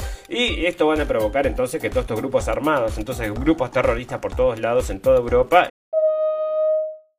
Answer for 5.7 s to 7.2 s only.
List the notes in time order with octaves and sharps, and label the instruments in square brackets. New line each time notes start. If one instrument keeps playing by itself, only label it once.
[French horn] D#5